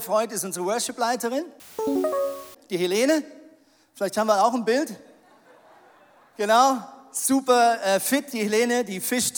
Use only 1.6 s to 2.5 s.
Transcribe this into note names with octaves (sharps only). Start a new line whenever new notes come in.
A4
C#4
F#4
D#5
C#5